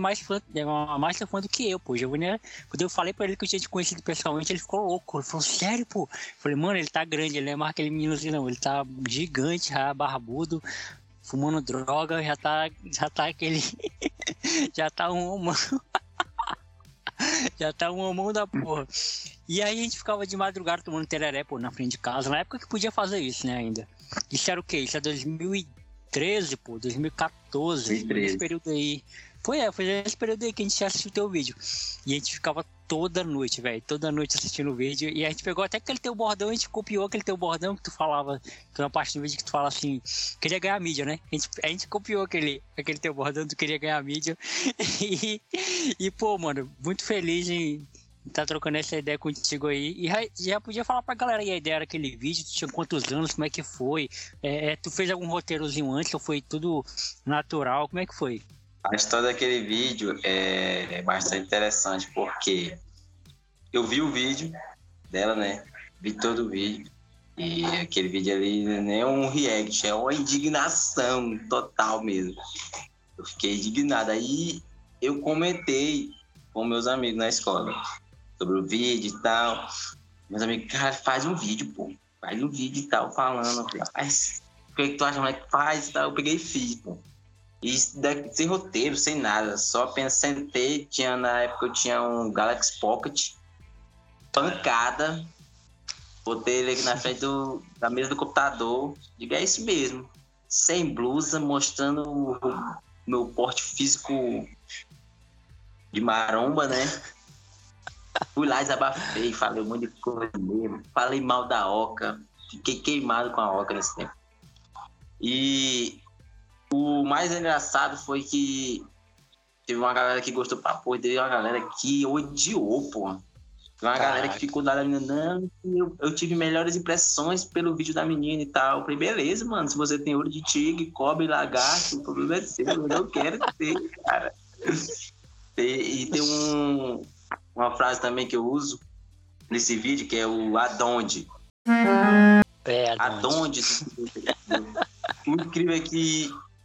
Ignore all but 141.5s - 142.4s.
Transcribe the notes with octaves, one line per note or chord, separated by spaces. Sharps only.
A#3
G3
G#3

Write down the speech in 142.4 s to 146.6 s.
É, adonde. adonde. o incrível é que,